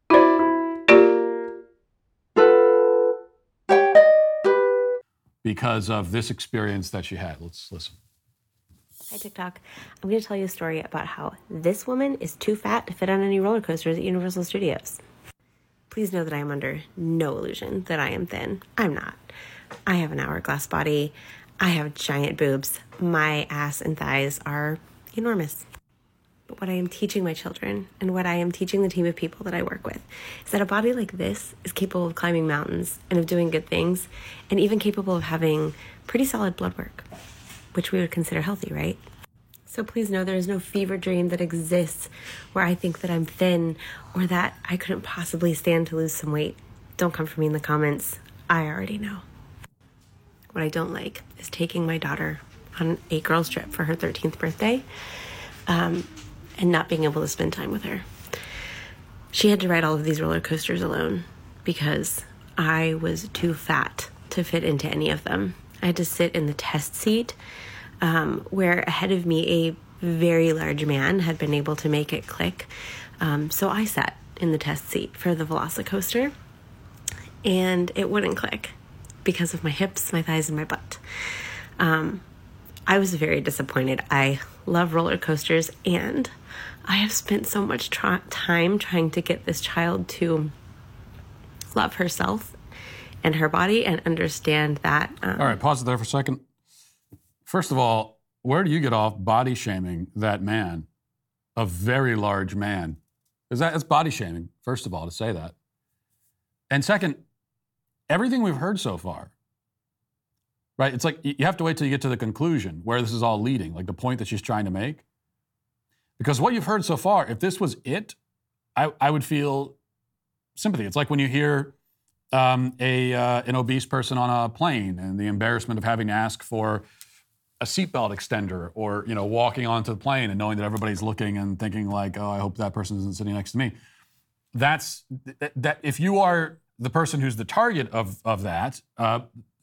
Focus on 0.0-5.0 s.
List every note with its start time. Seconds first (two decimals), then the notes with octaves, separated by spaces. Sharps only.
0.10 E4 F#4 C5 D5
0.39 E4
0.88 A#3 F4 G4 D5
2.36 F4 A4 B4 F#5
3.69 G4 C#5 G5
3.95 D5 D#5
4.44 G4 B4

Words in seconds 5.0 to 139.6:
because of this experience that she had. Let's listen. Hi TikTok. I'm going to tell you a story about how this woman is too fat to fit on any roller coasters at Universal Studios. Please know that I am under no illusion that I am thin. I'm not. I have an hourglass body. I have giant boobs. My ass and thighs are enormous. But what I am teaching my children and what I am teaching the team of people that I work with is that a body like this is capable of climbing mountains and of doing good things and even capable of having pretty solid blood work, which we would consider healthy, right? So please know there is no fever dream that exists where I think that I'm thin or that I couldn't possibly stand to lose some weight. Don't come for me in the comments. I already know. What I don't like is taking my daughter on a girls' trip for her 13th birthday um, and not being able to spend time with her. She had to ride all of these roller coasters alone because I was too fat to fit into any of them. I had to sit in the test seat um, where ahead of me a very large man had been able to make it click. Um, so I sat in the test seat for the Velocicoaster and it wouldn't click because of my hips, my thighs, and my butt. Um, I was very disappointed. I love roller coasters and I have spent so much time trying to get this child to love herself and her body and understand that. Um, all right, pause it there for a second. First of all, where do you get off body shaming that man, a very large man? Is that it's body shaming, first of all, to say that. And second, everything we've heard so far right? It's like you have to wait till you get to the conclusion where this is all leading, like the point that she's trying to make. Because what you've heard so far, if this was it, I, I would feel sympathy. It's like when you hear um, a uh, an obese person on a plane and the embarrassment of having to ask for a seatbelt extender, or you know, walking onto the plane and knowing that everybody's looking and thinking like, "Oh, I hope that person isn't sitting next to me." That's that. that if you are the person who's the target of of that, uh,